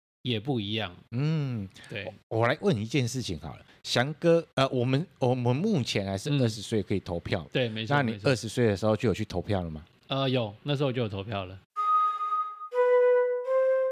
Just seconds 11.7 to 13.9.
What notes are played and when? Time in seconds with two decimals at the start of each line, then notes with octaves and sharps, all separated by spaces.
11.76 D#6
12.72 B4
13.45 C5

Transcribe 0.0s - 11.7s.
也不一样。嗯，对，我来问一件事情好了，翔哥，呃，我们我们目前还是二十岁可以投票，嗯、对，没错。那你二十岁的时候就有去投票了吗？呃，有，那时候就有投票了。